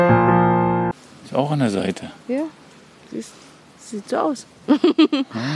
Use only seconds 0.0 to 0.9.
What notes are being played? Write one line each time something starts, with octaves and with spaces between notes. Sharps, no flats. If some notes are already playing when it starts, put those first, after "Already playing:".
Already playing: F3 C5
A#2
F3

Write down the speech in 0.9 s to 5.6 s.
Ist auch an der Seite. ja. Siehst, sieht so aus.